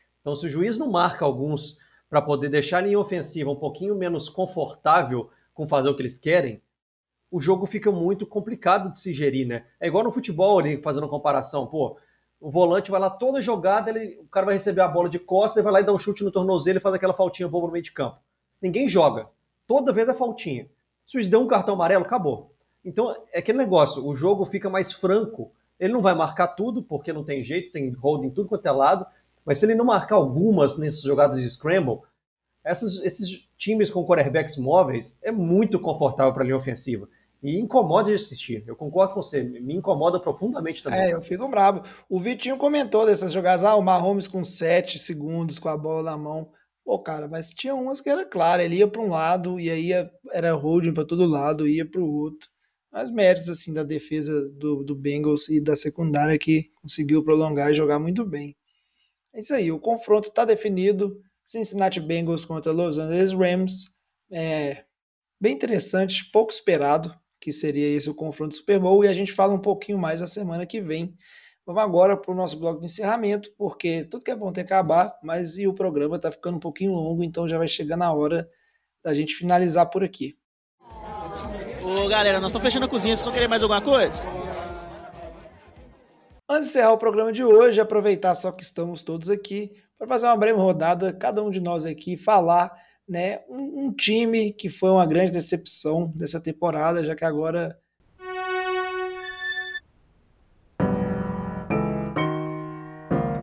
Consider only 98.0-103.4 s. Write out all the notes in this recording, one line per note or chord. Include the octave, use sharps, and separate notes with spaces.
F#4
A6
F1 B1 G2 B3
C#2 E3 G#3 A4 D7
D#3 F#4 C6 C#7 G7
G#1 C#2 F3 A#3 F4